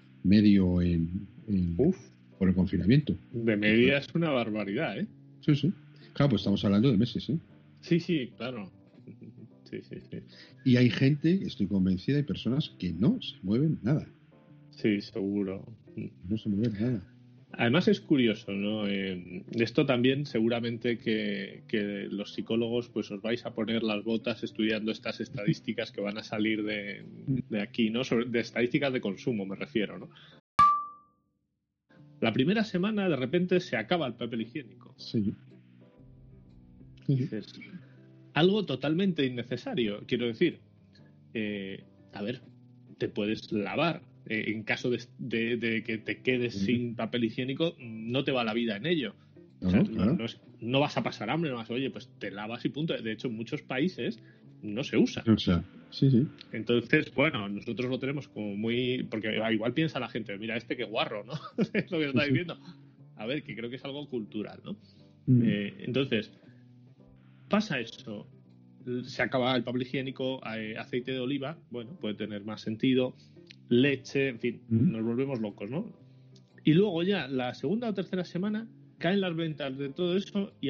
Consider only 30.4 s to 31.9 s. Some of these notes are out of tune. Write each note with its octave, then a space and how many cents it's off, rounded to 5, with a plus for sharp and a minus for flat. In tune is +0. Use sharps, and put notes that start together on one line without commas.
D6 -5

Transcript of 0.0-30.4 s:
medio en, por el confinamiento. De media es una barbaridad, ¿eh? Sí, sí. Claro, pues estamos hablando de meses, ¿eh? Sí, sí, claro. Sí, sí, sí. Y hay gente, estoy convencida, hay personas que no se mueven nada. Sí, seguro. No se mueven nada. Además es curioso, ¿no? Eh, esto también seguramente que, los psicólogos pues os vais a poner las botas estudiando estas estadísticas que van a salir de, aquí, ¿no? de estadísticas de consumo me refiero, ¿no?